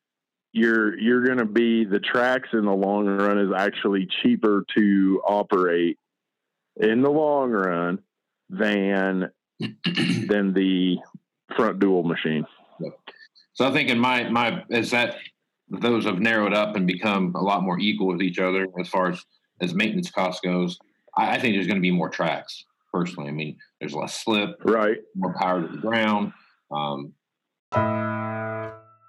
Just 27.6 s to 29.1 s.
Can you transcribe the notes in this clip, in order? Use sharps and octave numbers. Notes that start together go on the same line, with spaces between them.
A2 D#5 B5 E6